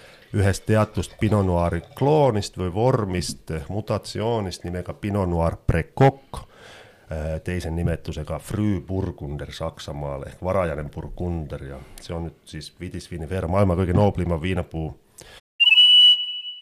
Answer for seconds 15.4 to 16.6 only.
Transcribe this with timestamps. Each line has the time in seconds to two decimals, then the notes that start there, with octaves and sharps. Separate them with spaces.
15.60 F7
15.65 F#7
15.71 E7
15.76 F#7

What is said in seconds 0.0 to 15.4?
ühest teatust Pinot Noiri kloonist või vormist, mutatsioonist nimega Pinot Noir Precoq äh,, teise nimetusega Früh Burgunder Saksamaal ehk varajane burgunder ja see on nüüd siis Vidis vinifera, maailma kõige nooblima viinapuu